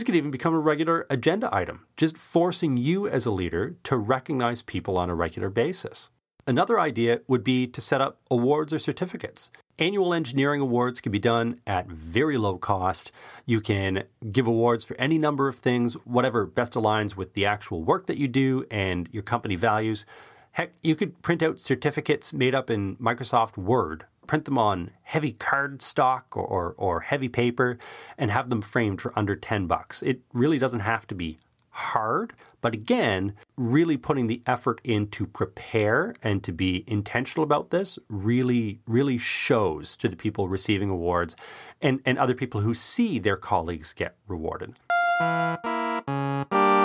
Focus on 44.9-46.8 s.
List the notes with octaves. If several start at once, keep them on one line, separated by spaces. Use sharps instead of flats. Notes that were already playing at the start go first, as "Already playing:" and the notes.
Already playing: F5
E3
A#3 E4
C#3
G3 A#3 D4 G4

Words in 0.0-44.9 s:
could even become a regular agenda item, just forcing you as a leader to recognize people on a regular basis. Another idea would be to set up awards or certificates. Annual engineering awards can be done at very low cost. You can give awards for any number of things, whatever best aligns with the actual work that you do and your company values. Heck, you could print out certificates made up in Microsoft Word, print them on heavy card stock or, or, or heavy paper, and have them framed for under 10 bucks. It really doesn't have to be hard, but again, really putting the effort in to prepare and to be intentional about this really, really shows to the people receiving awards and, and other people who see their colleagues get rewarded.